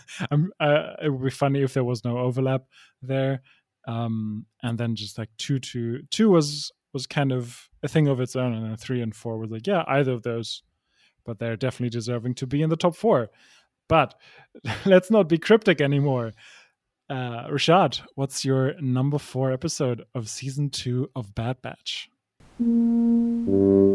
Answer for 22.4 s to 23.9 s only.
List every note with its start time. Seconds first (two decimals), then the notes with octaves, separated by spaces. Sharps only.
22.60 A#3
23.47 G2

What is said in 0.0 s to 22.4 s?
I'm, uh, it would be funny if there was no overlap there. Um, and then just like two, two, two was was kind of a thing of its own, and then three and four was like yeah, either of those but they're definitely deserving to be in the top four. But let's not be cryptic anymore. Uh, Rashaad, what's your number four episode of season two of Bad Batch?